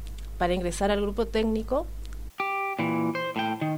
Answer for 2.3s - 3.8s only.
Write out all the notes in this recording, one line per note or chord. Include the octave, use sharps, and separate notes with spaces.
G4
A#2 E3
C5
A2 G5
D#3